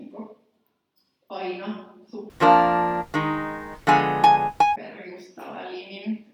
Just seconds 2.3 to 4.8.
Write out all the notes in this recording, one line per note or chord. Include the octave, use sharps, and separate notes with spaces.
F2 F3 A#3 D4
D#3 G#3 D#4
D3 F3 G#3 B3 G#5
G#5
G#5